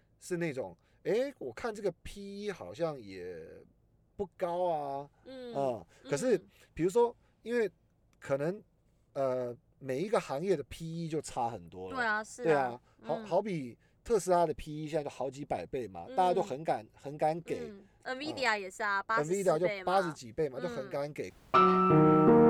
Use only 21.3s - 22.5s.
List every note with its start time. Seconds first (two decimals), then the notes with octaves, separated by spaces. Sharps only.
21.54 F#3 D6 E6
21.90 D#3
22.27 A#3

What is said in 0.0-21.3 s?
是那种，哎，我看这个 P E 好像也 不高啊，嗯嗯，可是嗯比如说，因为可能 呃每一个行业的 P E 就差很多了，对啊，是对啊，好嗯。好比特斯拉的 P E 现在就好几百倍嘛，大家都嗯很敢很敢给。嗯，NVIDIA 也是啊，八十 NVIDIA 就八十，几倍嘛，就很嗯敢给。